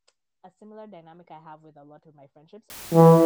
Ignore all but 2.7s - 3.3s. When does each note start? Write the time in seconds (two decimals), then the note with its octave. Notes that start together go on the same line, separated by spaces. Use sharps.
2.93 E3